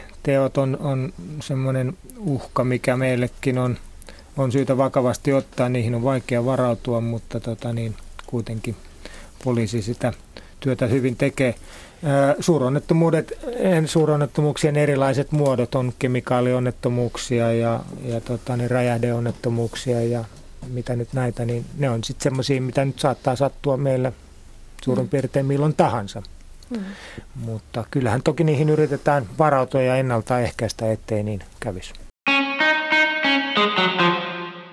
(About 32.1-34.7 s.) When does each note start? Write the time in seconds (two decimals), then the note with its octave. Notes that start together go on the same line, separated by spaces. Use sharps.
32.28 C#4
32.60 D#4
32.92 D#4
33.24 C#4
33.57 G#3
33.78 F#3
34.00 F3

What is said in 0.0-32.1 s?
teot on, on semmoinen uhka, mikä meillekin on, on syytä vakavasti ottaa. Niihin on vaikea varautua, mutta tota niin, kuitenkin poliisi sitä työtä hyvin tekee. Suuronnettomuudet, suuronnettomuuksien erilaiset muodot on kemikaalionnettomuuksia ja, ja tota, niin räjähdeonnettomuuksia ja mitä nyt näitä, niin ne on sitten semmoisia, mitä nyt saattaa sattua meillä suurin mm. piirtein milloin tahansa. Mm. Mutta kyllähän toki niihin yritetään varautua ja ennaltaehkäistä, ettei niin kävisi.